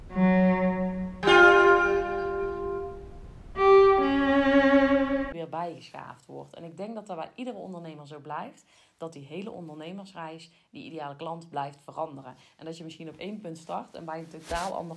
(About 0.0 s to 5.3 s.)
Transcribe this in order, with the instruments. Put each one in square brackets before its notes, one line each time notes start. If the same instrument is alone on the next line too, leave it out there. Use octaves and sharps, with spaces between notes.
[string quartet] F#3
[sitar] G3 F4
[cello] G4
C#4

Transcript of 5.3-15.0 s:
weer bijgeschaafd wordt. En ik denk dat dat bij iedere ondernemer zo blijft. Dat die hele ondernemersreis, die ideale klant, blijft veranderen. En dat je misschien op één punt start en bij een totaal ander